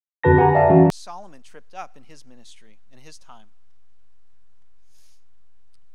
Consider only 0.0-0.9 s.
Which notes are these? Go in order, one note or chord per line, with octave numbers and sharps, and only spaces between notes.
F2 D3 F#4 B4 A5 A#6
G4 F#5 G#5 A#5
D5 E5 F5 A5
E3 F#3 C#4 F#4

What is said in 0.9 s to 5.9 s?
Solomon tripped up in his ministry, in his time.